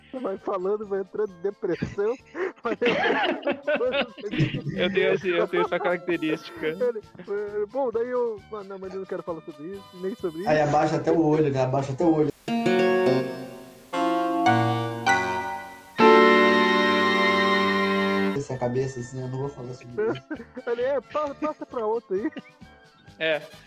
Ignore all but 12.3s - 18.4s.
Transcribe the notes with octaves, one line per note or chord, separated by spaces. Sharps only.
A#3
F#3
C#5
C3
F3 C#4 E4 F5
A#2 A#3 F#5
F#2 G5 A#5 F#6 B6
G3 A#3 D4 F4 F#4 A4 C6 A#6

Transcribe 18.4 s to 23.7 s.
essa cabeça, assim, eu não vou falar sobre isso. Ele é, passa, pra outro aí. É,